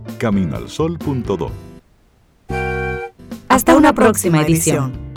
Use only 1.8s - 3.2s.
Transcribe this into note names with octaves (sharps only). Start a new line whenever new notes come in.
C2 F#4 A#4 G5